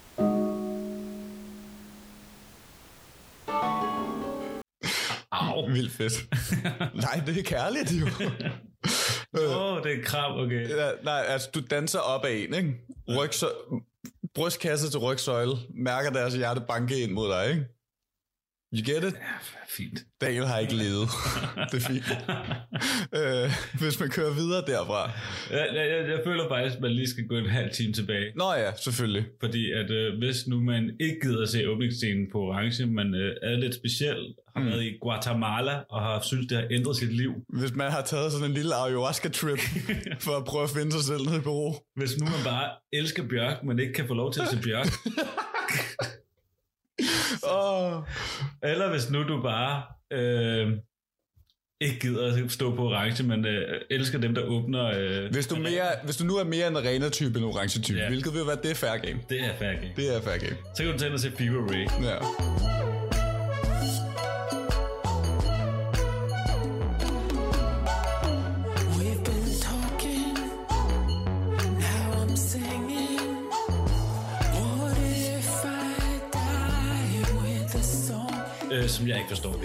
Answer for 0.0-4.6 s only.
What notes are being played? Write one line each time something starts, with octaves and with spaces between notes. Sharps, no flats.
G#3 D#4 F#4 D#5
G#3 D4 D#4 A4 D6
D#3 G3 A3 F#4 B4 F#5 C#6
D4 G#4
A#3 C4 G4
A3 C#4 D4 C#5
A4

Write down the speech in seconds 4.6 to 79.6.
Au. Vildt fedt. Nej, det er kærligt jo. Åh, oh, det er kram, okay. Ja, nej, altså du danser op af en, ikke? Rygsø... Brystkasse til rygsøjle, mærker deres hjerte banke ind mod dig, ikke? You get it? Ja, fint. Daniel har ikke levet. det er fint. øh, hvis man kører videre derfra. Jeg, jeg, jeg, føler faktisk, at man lige skal gå en halv time tilbage. Nå ja, selvfølgelig. Fordi at øh, hvis nu man ikke gider at se åbningsscenen på Orange, men øh, er lidt speciel, har Mm. været i Guatemala og har synes det har ændret sit liv. Hvis man har taget sådan en lille ayahuasca-trip for at prøve at finde sig selv nede i Peru. Hvis nu man bare elsker Bjørk, men ikke kan få lov til at se Bjørk. Oh. Eller hvis nu du bare øh, ikke gider at stå på Orange, men øh, elsker dem, der åbner... Øh, Hvis du, mere, hvis du nu er mere en arena-type end orange-type, Ja. hvilket vil være det er fair game. Det er færdigt. Det er fair game. Så kan du tage ind og se Fever Ray. Ja. Øh, som jeg ikke forstår.